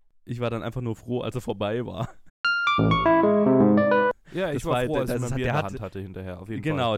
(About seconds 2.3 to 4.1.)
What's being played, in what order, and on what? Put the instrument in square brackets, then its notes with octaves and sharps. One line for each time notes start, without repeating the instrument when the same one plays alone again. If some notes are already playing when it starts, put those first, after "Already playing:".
[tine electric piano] F6
D6
A1
C#6
E4
G#3
C3
G#2
D5
B4